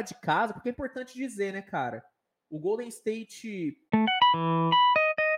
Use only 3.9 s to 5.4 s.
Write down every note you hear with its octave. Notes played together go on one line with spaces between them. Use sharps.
A3
F#5
B5
E3
B5
D#5
D#5